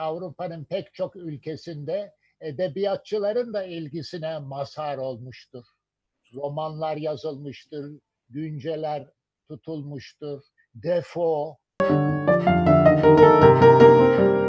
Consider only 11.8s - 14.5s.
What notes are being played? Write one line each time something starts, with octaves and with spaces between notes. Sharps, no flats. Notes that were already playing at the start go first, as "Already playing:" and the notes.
Already playing: G3 C#5
D3
D3
F3 D5
F2 F5
D3 E5
D#3 D#5
D#3 A#4
A#4
D#3 A4
C3 A#4
C3 A#4
A#3 A#4
C4
G3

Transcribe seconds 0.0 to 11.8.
Avrupa'nın pek çok ülkesinde edebiyatçıların da ilgisine mazhar olmuştur. Romanlar yazılmıştır, günceler tutulmuştur. Defo,